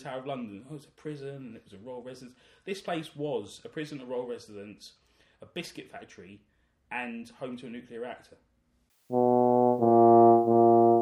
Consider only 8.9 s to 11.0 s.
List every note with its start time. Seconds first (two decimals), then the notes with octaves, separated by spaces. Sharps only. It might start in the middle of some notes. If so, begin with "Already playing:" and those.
9.12 B2
9.80 A#2
10.47 A#2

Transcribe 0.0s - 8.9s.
the Tower of London. Oh, it's a prison and it was a royal residence. This place was a prison, a royal residence, a biscuit factory, and home to a nuclear reactor.